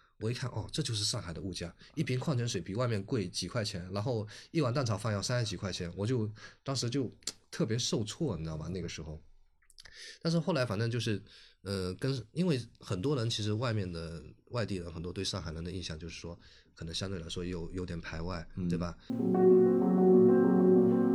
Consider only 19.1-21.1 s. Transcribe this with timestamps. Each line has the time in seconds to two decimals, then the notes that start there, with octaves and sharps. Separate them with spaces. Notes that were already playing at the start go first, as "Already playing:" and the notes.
Already playing: A#2 C4
19.19 F#3
19.34 F#4
19.51 A#2
19.66 C4
19.82 F#3
19.98 F#4
20.13 A#2
20.28 C4
20.44 F#3
20.60 F#4
20.76 A#2
20.92 C4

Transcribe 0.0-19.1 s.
我一看，哦，这就是上海的物价，一瓶矿泉水比外面贵几块钱，然后一碗蛋炒饭要三十几块钱，我就当时就特别受挫，你知道吗？那个时候。但是后来反正就是，呃，跟因为很多人其实外面的外地人很多对上海人的印象就是说，可能相对来说有有点排外，对吧？